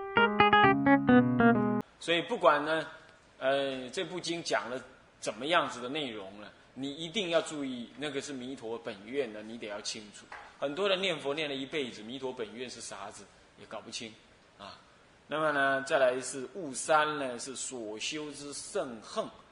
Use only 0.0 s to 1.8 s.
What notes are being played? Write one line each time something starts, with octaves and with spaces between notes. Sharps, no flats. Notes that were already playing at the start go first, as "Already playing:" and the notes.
Already playing: G4
G#3 A#4
G#4
G#4
C#3 G4
C#4
B2 B3
A#3
G#3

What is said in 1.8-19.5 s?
所以不管呢，呃，这部经讲了怎么样子的内容呢？你一定要注意，那个是弥陀本愿的，你得要清楚。很多人念佛念了一辈子，弥陀本愿是啥子也搞不清啊。那么呢，再来是悟三呢，是所修之圣恨。